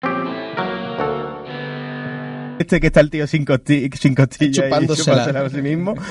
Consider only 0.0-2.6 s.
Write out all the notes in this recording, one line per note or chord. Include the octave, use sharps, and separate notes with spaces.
F2 A#2 C4 C#4 G4
E4 A4
C#2 F#3 A#3 A#4
D2 F#4 A4
D3 B3